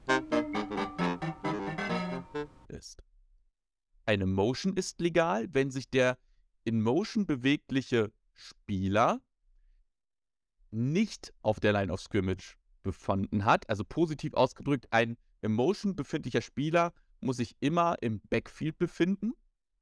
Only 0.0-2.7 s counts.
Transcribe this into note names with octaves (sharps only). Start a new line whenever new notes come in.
C3 D#4
A#2 D4
G#2 G#3
G#2
G2 G#3
F2 F3
D#3
G2 D3
G#2
G2
D#3
G3
A#2 F3
C3
D3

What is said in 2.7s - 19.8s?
ist. Eine Motion ist legal, wenn sich der in Motion bewegliche Spieler nicht auf der Line of Scrimmage befunden hat. Also positiv ausgedrückt, ein Emotion befindlicher Spieler muss sich immer im Backfield befinden